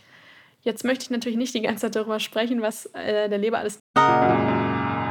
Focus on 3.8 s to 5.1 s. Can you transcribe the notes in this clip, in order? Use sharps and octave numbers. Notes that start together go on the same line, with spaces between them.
C#3 A#4 D#5 F#5
A#2
F#2
A#2
G#2
F#2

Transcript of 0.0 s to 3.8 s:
Jetzt möchte ich natürlich nicht die ganze Zeit darüber sprechen, was äh, der Leber alles